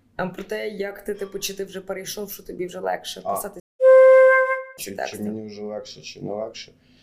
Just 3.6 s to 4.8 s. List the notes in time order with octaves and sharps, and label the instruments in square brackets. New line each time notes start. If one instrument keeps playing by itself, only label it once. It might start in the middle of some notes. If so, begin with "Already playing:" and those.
[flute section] C5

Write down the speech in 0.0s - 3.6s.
А про те, як ти типу, чи ти вже перейшов, що тобі вже легше писати